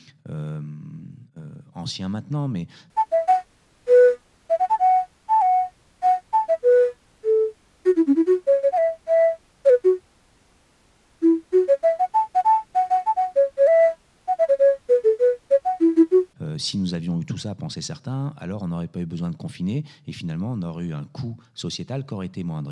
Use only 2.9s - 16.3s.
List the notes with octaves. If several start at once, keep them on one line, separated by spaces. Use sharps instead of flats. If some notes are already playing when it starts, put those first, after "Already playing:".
A5
E5
F#5
B4
E5
F#5
A5
F#5
A5
F#5
F#5
A5
E5
B4
A4
F#4
E4
C#4
E4
F#4
C#5
C#5
F#5
E5
E5
C#5
B4
F#4
E4
F#4
C#5
E5
F#5
A5
F#5
A5
F#5
F#5
A5
F#5
C#5
C#5
E5
F#5
E5
C#5
C#5
B4
A4
B4
C#5
F#5
E4
E4
F#4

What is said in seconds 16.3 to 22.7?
si nous avions eu tout ça, pensaient certains, alors on n'aurait pas eu besoin de confiner, et finalement on aurait eu un coût sociétal qui aurait été moindre.